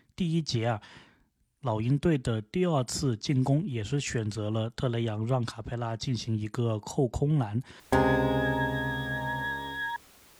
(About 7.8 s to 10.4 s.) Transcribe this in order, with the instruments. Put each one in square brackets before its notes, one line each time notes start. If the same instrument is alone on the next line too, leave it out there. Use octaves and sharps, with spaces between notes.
[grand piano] C#2 [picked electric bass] C3 [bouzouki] G#3 D4 [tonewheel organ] A#5 G#6